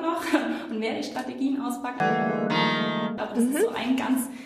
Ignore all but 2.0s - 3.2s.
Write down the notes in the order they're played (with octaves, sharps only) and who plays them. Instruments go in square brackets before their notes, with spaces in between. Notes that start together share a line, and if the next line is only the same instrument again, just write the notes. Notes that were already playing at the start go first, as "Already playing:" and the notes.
Already playing: [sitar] D3 E3 [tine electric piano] G3 A3
[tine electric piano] G#3 A#3
G#3 A#3
[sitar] D#3 F3